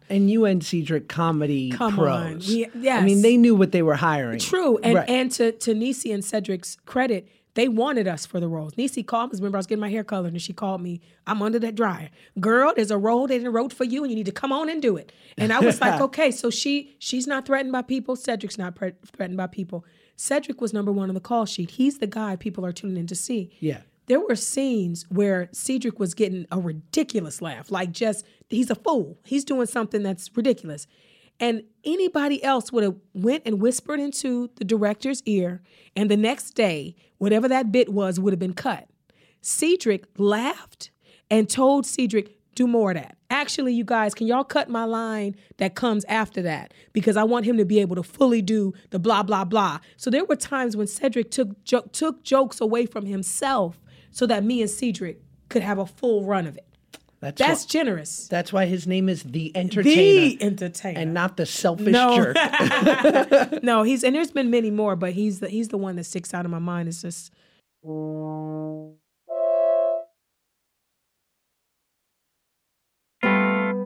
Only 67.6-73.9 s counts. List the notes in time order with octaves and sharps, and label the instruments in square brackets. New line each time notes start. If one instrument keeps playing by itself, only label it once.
[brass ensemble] D#3
F4 C5 C#5 E5
[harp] G3 B3 [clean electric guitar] A3 F4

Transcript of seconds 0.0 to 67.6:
And you and Cedric comedy Come pros. on. We- I mean, they knew what they were hiring. True, and Right. and to to Niecy and Cedric's credit, they wanted us for the roles. Niecy called me. Remember, I was getting my hair colored, and she called me. I'm under that dryer, girl. There's a role they didn't wrote for you, and you need to come on and do it. And I was like, okay. So she she's not threatened by people. Cedric's not pre- threatened by people. Cedric was number one on the call sheet. He's the guy people are tuning in to see. Yeah. There were scenes where Cedric was getting a ridiculous laugh, like just he's a fool. He's doing something that's ridiculous. And anybody else would have went and whispered into the director's ear, and the next day, whatever that bit was would have been cut. Cedric laughed and told Cedric, do more of that. Actually, you guys, can y'all cut my line that comes after that? Because I want him to be able to fully do the blah, blah, blah. So there were times when Cedric took, jo- took jokes away from himself so that me and Cedric could have a full run of it. That's That's wh- generous. that's why his name is the entertainer The entertainer. and not the selfish No. jerk. no, he's and there's been many more, but he's the he's the one that sticks out in my mind. Is just